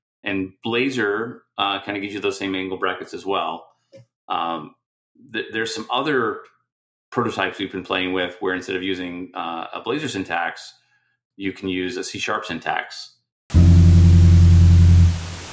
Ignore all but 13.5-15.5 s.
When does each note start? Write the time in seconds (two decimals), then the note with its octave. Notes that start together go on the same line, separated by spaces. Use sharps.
13.54 F1 F2 E3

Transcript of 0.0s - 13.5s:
and Blazor uh, kind of gives you those same angle brackets as well. Um, th- there's some other prototypes we've been playing with where instead of using uh, a Blazor syntax, you can use a C sharp syntax,